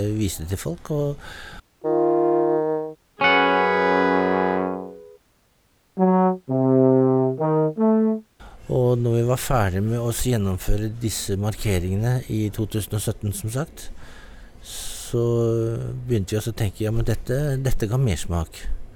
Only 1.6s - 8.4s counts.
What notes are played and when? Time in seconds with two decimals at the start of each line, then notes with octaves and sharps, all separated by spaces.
1.84 D#3 F4
3.21 F#2 C#4 G#4 B4 F#5
5.99 F#3
6.50 C3
7.40 D#3
7.78 A3